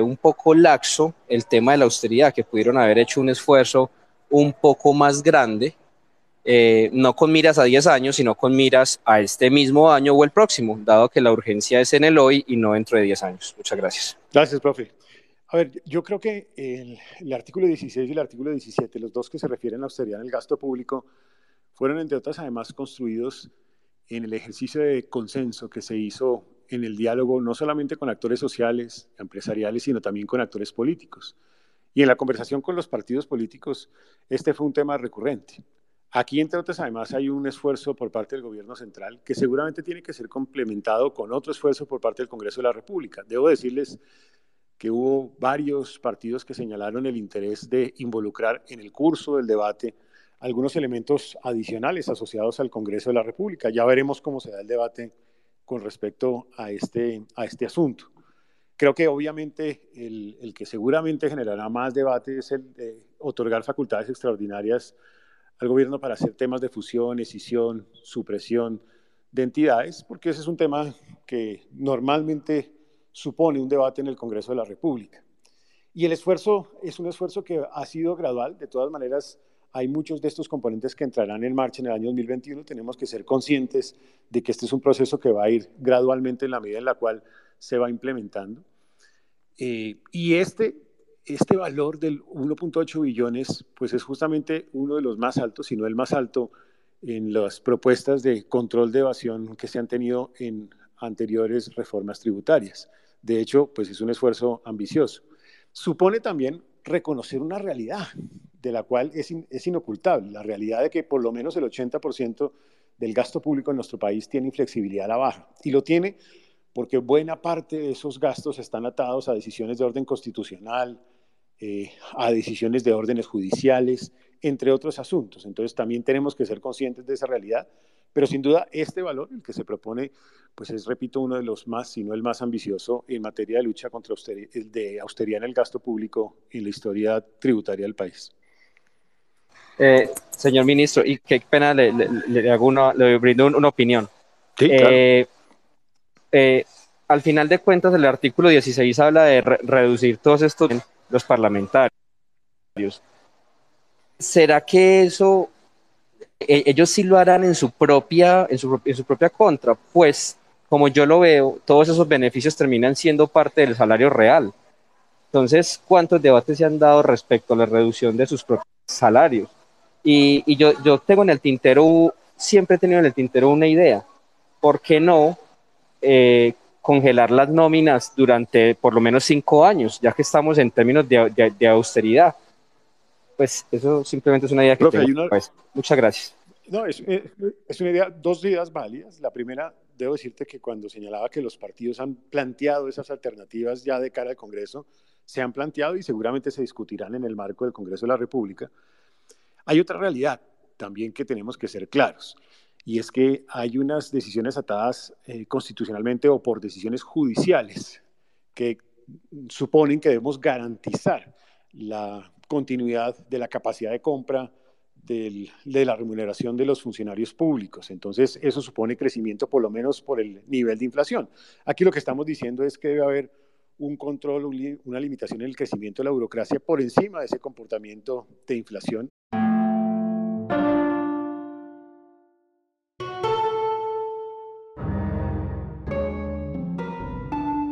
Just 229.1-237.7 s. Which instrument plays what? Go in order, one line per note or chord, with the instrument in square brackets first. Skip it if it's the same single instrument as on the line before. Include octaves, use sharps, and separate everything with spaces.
[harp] A2 F3
[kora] D4 F4
[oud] F#4
A4
[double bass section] C2 F2 G#2 D#3
[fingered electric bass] D#2 D3 G#3 [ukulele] G#4 C#5
[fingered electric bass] F3 C4
[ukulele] A#4 B4
[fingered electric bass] G1 C2
[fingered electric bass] D4 [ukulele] A5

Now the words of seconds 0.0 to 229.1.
un poco laxo el tema de la austeridad, que pudieron haber hecho un esfuerzo un poco más grande, eh, no con miras a 10 años, sino con miras a este mismo año o el próximo, dado que la urgencia es en el hoy y no dentro de 10 años? Muchas gracias. Gracias, profe. A ver, yo creo que el, el, artículo 16 y el artículo 17, los dos que se refieren a la austeridad en el gasto público, fueron, entre otras, además construidos en el ejercicio de consenso que se hizo en el diálogo no solamente con actores sociales, empresariales, sino también con actores políticos. Y en la conversación con los partidos políticos, este fue un tema recurrente. Aquí, entre otras, además hay un esfuerzo por parte del gobierno central que seguramente tiene que ser complementado con otro esfuerzo por parte del Congreso de la República. Debo decirles que hubo varios partidos que señalaron el interés de involucrar en el curso del debate algunos elementos adicionales asociados al Congreso de la República. Ya veremos cómo se da el debate con respecto a este, a este asunto. Creo que obviamente el, el, que seguramente generará más debate es el de otorgar facultades extraordinarias al gobierno para hacer temas de fusión, escisión, supresión de entidades, porque ese es un tema que normalmente supone un debate en el Congreso de la República. Y el esfuerzo es un esfuerzo que ha sido gradual, de todas maneras, hay muchos de estos componentes que entrarán en marcha en el año 2021. Tenemos que ser conscientes de que este es un proceso que va a ir gradualmente en la medida en la cual se va implementando. Eh, y este, este valor del 1.8 billones, pues es justamente uno de los más altos, si no el más alto, en las propuestas de control de evasión que se han tenido en anteriores reformas tributarias. De hecho, pues es un esfuerzo ambicioso. Supone también reconocer una realidad de la cual es, in, es inocultable, la realidad de que por lo menos el 80% del gasto público en nuestro país tiene inflexibilidad a la baja. Y lo tiene porque buena parte de esos gastos están atados a decisiones de orden constitucional, eh, a decisiones de órdenes judiciales, entre otros asuntos. Entonces también tenemos que ser conscientes de esa realidad, pero sin duda este valor, el que se propone, pues es, repito, uno de los más, si no el más ambicioso en materia de lucha contra austeridad, de austeridad en el gasto público en la historia tributaria del país. Eh, señor ministro, y qué pena le, le, hago una, le brindo una opinión. Sí, claro. Eh, al final de cuentas, el artículo 16 habla de reducir todos estos los parlamentarios. ¿Será que eso ellos sí lo harán en su propia en su, en su propia contra? Pues como yo lo veo, todos esos beneficios terminan siendo parte del salario real. Entonces, ¿cuántos debates se han dado respecto a la reducción de sus propios salarios? Y, y yo, yo tengo en el tintero, siempre he tenido en el tintero una idea. ¿Por qué no eh, congelar las nóminas durante por lo menos cinco años, ya que estamos en términos de, austeridad. Pues eso simplemente es una idea que tengo. Pues, muchas gracias. No, es, es, una idea, dos ideas válidas. La primera, debo decirte que cuando señalaba que los partidos han planteado esas alternativas ya de cara al Congreso, se han planteado y seguramente se discutirán en el marco del Congreso de la República. Hay otra realidad también que tenemos que ser claros y es que hay unas decisiones atadas eh, constitucionalmente o por decisiones judiciales que suponen que debemos garantizar la continuidad de la capacidad de compra de la remuneración de los funcionarios públicos. Entonces, eso supone crecimiento por lo menos por el nivel de inflación. Aquí lo que estamos diciendo es que debe haber un control, una limitación en el crecimiento de la burocracia por encima de ese comportamiento de inflación,